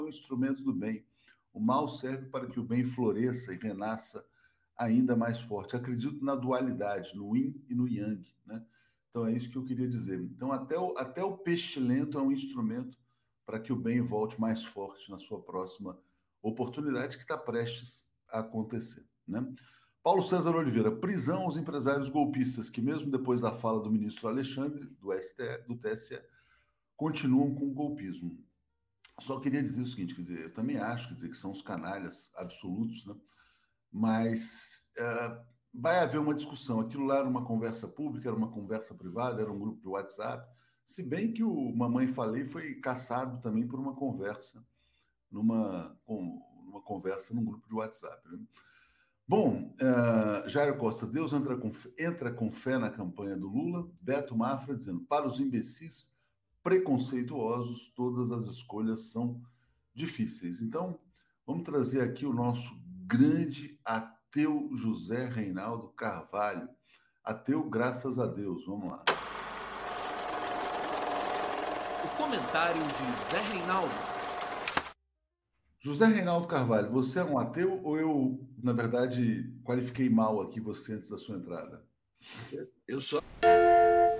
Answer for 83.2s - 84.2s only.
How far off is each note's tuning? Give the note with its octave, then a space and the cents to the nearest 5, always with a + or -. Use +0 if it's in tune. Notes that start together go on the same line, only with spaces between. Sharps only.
F4 +0 A4 +0 F5 -20